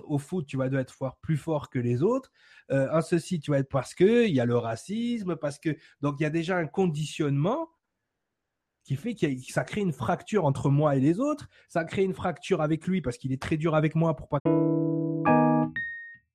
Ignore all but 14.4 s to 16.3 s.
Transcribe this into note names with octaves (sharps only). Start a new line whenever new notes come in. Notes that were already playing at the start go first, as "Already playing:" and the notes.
D#3 D4 E4 B4
D#3 B3 D#4 G#5 D6
A#6